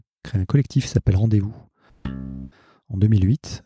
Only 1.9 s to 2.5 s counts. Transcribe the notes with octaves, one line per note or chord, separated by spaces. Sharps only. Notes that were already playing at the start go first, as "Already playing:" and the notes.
C2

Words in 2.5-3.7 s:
en 2008.